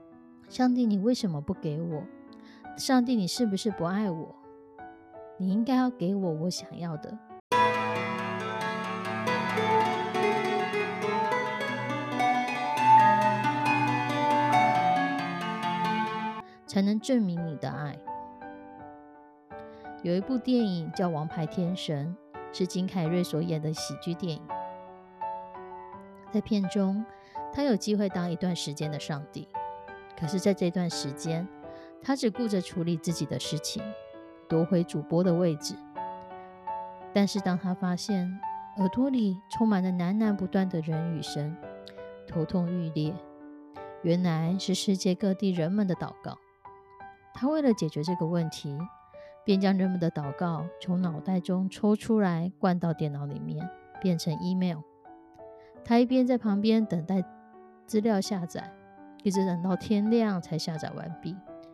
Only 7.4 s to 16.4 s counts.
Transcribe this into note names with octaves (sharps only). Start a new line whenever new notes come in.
A2 B4
A2
F#3
A2
A3
F#3
A2
A2
F#3 B4
A2
A4
F#3
F4
F#4
A3
A3 F#4
G#4
F#4
A3
F#4
F#3
G#4
A2
G#3 A4
G#3
B4
G#3
C#5
B2
D4
B3
F#5
B3
G#5
D4
B2 A5
G#3
B2 A5
D4
B2 G#5
B3
D4
B2
A3 F#5
F3
C#4
F3
A3
F3
A3
A3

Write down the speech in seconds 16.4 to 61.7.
才能证明你的爱。有一部电影叫《王牌天神》，是金凯瑞所演的喜剧电影。在片中，他有机会当一段时间的上帝，可是，在这段时间，他只顾着处理自己的事情，夺回主播的位置。但是，当他发现，耳朵里充满了喃喃不断的人语声，头痛欲裂。原来是世界各地人们的祷告。他为了解决这个问题，便将人们的祷告从脑袋中抽出来，灌到电脑里面，变成 email。他一边在旁边等待资料下载，一直等到天亮才下载完毕。